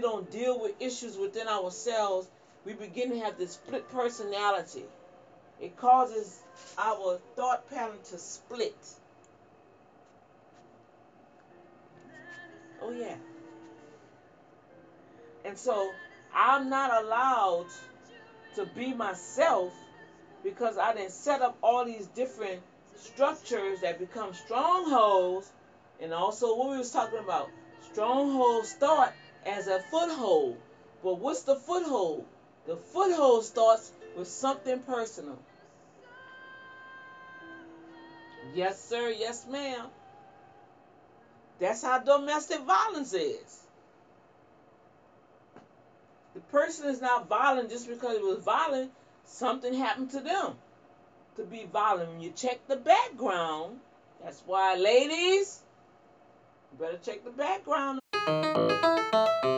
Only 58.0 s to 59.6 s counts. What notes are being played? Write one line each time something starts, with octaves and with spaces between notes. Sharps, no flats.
G#4
D#3
D#4
A1
G#4
E4
A4
A3
E5
C3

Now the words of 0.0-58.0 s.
don't deal with issues within ourselves, we begin to have this split personality. It causes our thought pattern to split. Oh yeah. And so I'm not allowed to be myself because I didn't set up all these different structures that become strongholds and also what we was talking about Strongholds start as a foothold. But what's the foothold? The foothold starts with something personal. Yes, sir. Yes, ma'am. That's how domestic violence is. The person is not violent just because it was violent. Something happened to them to be violent. When you check the background, that's why, ladies, you better check the background